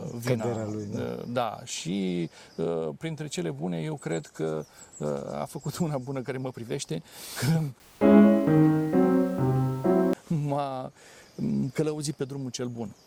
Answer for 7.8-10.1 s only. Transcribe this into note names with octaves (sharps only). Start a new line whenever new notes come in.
G#3 C#4 E4
D#3
F#3 C4
C3
F#3 C4 E4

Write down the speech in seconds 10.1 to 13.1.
m-a călăuzit pe drumul cel bun.